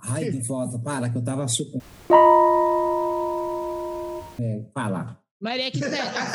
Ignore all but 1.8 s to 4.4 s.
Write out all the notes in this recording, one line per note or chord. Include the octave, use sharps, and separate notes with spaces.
F4 D#5 A#5 B5